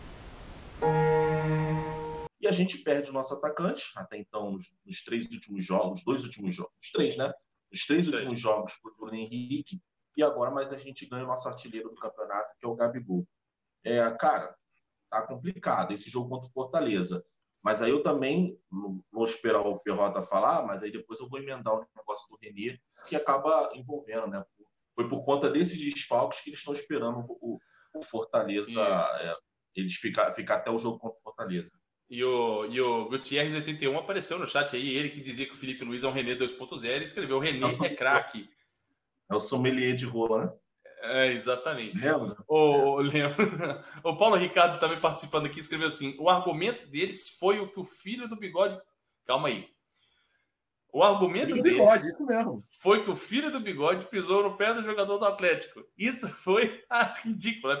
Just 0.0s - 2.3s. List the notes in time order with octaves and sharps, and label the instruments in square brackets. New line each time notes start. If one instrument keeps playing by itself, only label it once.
[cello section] D#3 [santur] A#4 G#5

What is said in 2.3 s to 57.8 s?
E a gente perde o nosso atacante, até então, nos, nos três últimos jogos, dois últimos jogos, os três, né? Os três Os três. últimos jogos o Bruno Henrique, e agora mais a gente ganha o nosso artilheiro do campeonato, que é o Gabigol. É, cara, tá complicado esse jogo contra o Fortaleza. Mas aí eu também vou esperar o Perrota falar, mas aí depois eu vou emendar o negócio do Renê, que acaba envolvendo, né? Foi por conta desses desfalques que eles estão esperando o, o Fortaleza, é, eles ficar, ficar até o jogo contra o Fortaleza. E o, e o Gutierrez 81 apareceu no chat aí, ele que dizia que o Felipe Luiz é um René 2.0, ele escreveu René é craque. É o sommelier de rola, né? É, exatamente. Lembra? O, o Paulo Ricardo também participando aqui escreveu assim: o argumento deles foi o que o filho do bigode. Calma aí. O argumento Fica deles bigode, foi que o filho do bigode pisou no pé do jogador do Atlético. Isso foi ah, ridículo, né?